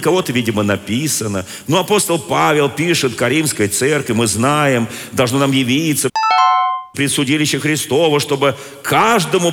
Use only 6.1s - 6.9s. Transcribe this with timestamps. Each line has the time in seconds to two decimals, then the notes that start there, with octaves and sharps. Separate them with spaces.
6.16 A5
6.23 E6
6.31 F#5
6.38 C6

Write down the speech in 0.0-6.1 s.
кого-то, видимо, написано. Ну апостол Павел пишет Каримской церкви, мы знаем, должно нам явиться